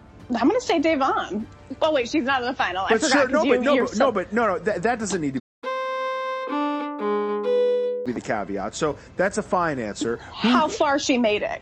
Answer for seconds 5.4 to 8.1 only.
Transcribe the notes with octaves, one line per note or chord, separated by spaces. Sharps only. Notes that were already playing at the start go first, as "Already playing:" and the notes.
C5
D4
G#3
B4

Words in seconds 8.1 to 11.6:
be the caveat. So that's a fine answer. how far she made it.